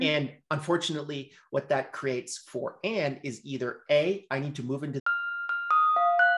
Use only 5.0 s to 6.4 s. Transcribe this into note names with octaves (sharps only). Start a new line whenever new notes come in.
F6
F6
D#6
F5
F#6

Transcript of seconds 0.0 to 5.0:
And unfortunately, what that creates for Anne is either A, I need to move into